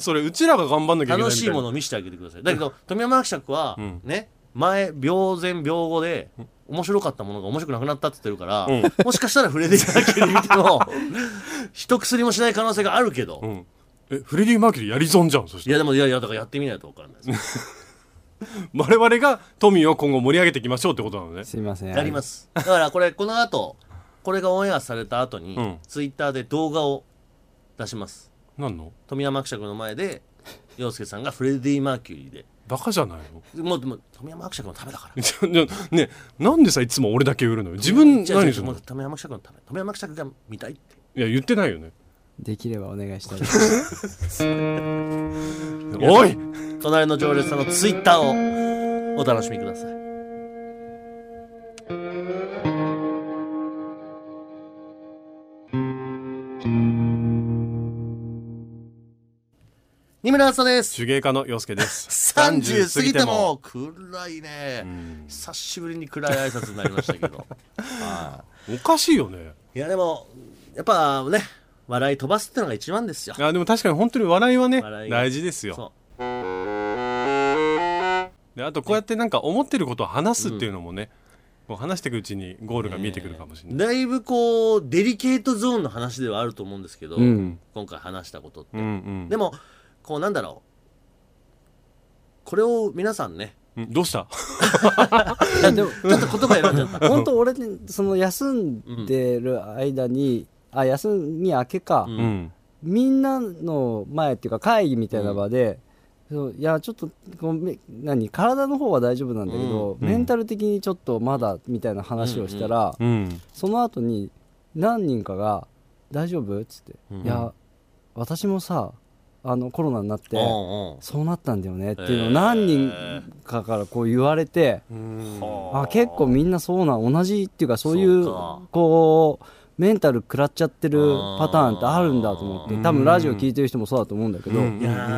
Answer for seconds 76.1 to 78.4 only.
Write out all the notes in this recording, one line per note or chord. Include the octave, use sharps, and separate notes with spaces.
B2
F#2
G#2
B2
C#3
D#3
F3
F#3